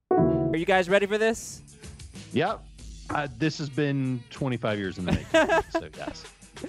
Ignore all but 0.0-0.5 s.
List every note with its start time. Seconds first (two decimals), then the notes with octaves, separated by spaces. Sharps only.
0.11 F#4
0.17 D#2 C#3 E3 E4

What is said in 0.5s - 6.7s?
You guys ready for this? Yep. Uh, this has been 25 years in the making. so, yes.